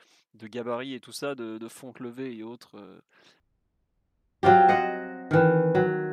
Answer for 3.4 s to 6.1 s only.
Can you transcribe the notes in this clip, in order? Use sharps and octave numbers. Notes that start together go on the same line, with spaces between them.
F#3 C4 F4 G4
C5 D#5 F#5
D#3 E3
F#3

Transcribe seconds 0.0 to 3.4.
de gabarit et tout ça, de, fonte levée et autres euh,